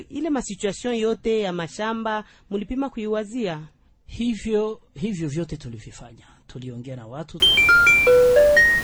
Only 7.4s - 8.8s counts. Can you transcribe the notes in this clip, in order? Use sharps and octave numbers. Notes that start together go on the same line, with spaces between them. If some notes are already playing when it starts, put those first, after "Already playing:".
G7
D7
F6
D7
B4
D5
A#6